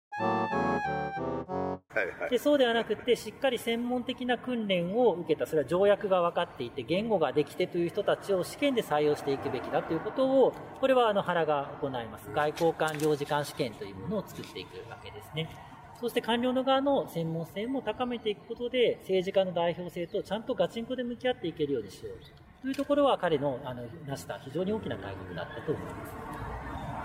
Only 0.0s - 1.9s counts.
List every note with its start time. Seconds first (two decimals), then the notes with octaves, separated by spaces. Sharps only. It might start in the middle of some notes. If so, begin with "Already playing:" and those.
0.13 G#5
0.19 A2 F#3 A#3 A5
0.51 E2 C#3 F#3 A3 G#5
0.83 D2 D3 F#3 G5
1.15 E2 C3 E3
1.48 F#2 C#3 F#3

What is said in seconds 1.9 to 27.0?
でそうではなくて、しっかり専門的な訓練を受けた、それは条約が分かっていて、言語ができてという人たちを試験で採用していくべきだということを、これはあの、原が行います。外交官領事官試験というものを作っていくわけですね。そして官僚の側の専門性も高めていくことで、政治家の代表性とちゃんとガチンコで向き合っていけるようにしようというところは彼のあの成した非常に大きな改革だったと思いま